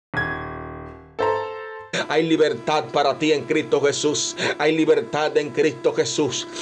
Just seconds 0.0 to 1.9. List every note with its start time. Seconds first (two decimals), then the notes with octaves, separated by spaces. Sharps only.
0.14 D#1 G#6
1.19 A4 C5 A#5